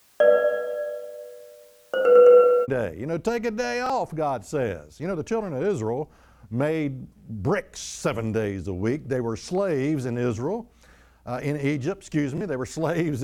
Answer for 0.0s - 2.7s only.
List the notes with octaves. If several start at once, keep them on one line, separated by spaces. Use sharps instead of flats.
B4 D5
C5
B4
B4
B4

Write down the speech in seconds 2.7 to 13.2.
day. You know, take a day off, God says. You know, the children of Israel made bricks seven days a week. They were slaves in Israel, uh, in Egypt, excuse me. They were slaves